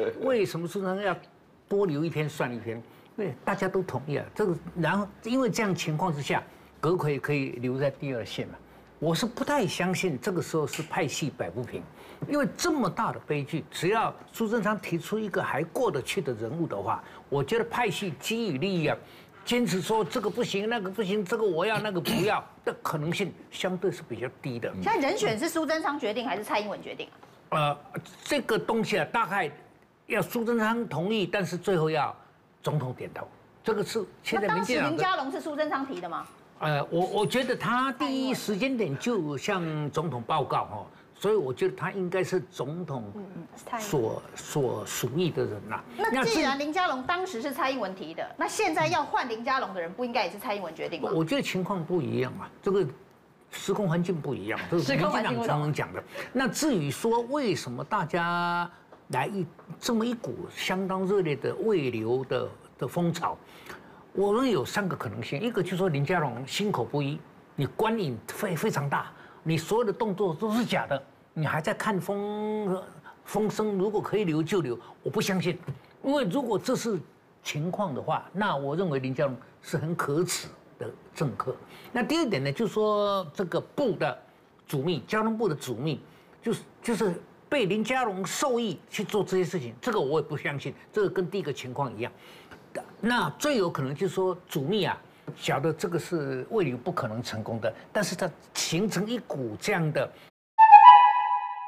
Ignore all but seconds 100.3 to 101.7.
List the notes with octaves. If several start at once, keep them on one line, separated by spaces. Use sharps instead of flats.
A5
G#5
B5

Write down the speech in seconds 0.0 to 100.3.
为什么说呢要多留一篇算一天？对，大家都同意啊。这个，然后因为这样情况之下，阁揆可以留在第二线嘛。我是不太相信这个时候是派系摆不平，因为这么大的悲剧，只要苏贞昌提出一个还过得去的人物的话，我觉得派系基于利益啊，坚持说这个不行，那个不行，这个我要，那个不要的可能性相对是比较低的。现在人选是苏贞昌决定还是蔡英文决定啊？呃，这个东西啊，大概要苏贞昌同意，但是最后要。总统点头，这个是现在民进党。林佳龙是苏贞昌提的吗？呃，我我觉得他第一时间点就向总统报告哈，所以我觉得他应该是总统所所属意的人呐。那既然林佳龙当时是蔡英文提的，那现在要换林佳龙的人，不应该也是蔡英文决定吗？我觉得情况不一样啊，这个时空环境不一样，这是民进党常常讲的。那至于说为什么大家？来一这么一股相当热烈的未流的的风潮，我们有三个可能性，一个就是说林佳龙心口不一，你官瘾非非常大，你所有的动作都是假的，你还在看风风声，如果可以留就留，我不相信，因为如果这是情况的话，那我认为林佳龙是很可耻的政客。那第二点呢，就是说这个部的主秘，交通部的主秘，就是就是。被林佳龙授意去做这些事情，这个我也不相信。这个跟第一个情况一样。那最有可能就是说，主秘啊，晓得这个是慰留不可能成功的，但是它形成一股这样的